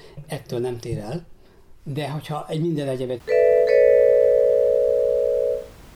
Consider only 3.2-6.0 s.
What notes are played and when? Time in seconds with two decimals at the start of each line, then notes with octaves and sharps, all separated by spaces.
3.28 A4 B4 D5 E5
3.67 A4 B4 C#5 D#5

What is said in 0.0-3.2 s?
ettől nem tér el. De hogyha egy minden egyebet